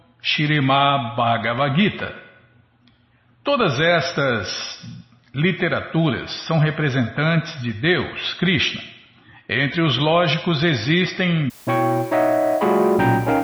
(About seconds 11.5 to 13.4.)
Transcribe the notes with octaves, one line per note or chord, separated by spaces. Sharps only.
B2 E4 C#5 G5 C#6
D#4 C#5 D#5 E5 F#5
G3 A3 F4 F#4 G#4 B5
B1 A#2 C#4 G5 A#5 G6
C#4 D#4 A#4 F5 G5